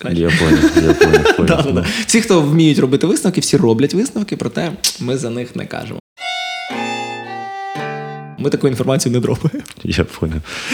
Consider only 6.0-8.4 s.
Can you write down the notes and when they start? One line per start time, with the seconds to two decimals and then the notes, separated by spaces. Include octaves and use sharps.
6.19 F5 F#5
6.70 A#2 C4 G#4 A5
7.24 G4
7.75 D3 A3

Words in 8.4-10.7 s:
Ми таку інформацію не дропаємо. Я поняв.